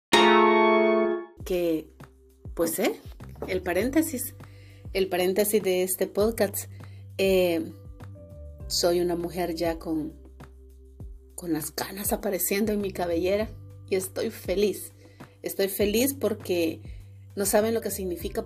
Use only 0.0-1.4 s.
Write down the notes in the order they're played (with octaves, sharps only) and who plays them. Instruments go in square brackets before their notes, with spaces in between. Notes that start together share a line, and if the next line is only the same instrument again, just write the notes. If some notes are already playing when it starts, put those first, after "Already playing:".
[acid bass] A3 [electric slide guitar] F4 G#4 [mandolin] A#5 [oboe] C#6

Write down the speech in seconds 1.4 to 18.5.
que, pues, ¿eh? El paréntesis, el paréntesis de este podcast. Eh, soy una mujer ya con, con las canas apareciendo en mi cabellera y estoy feliz. Estoy feliz porque no saben lo que significa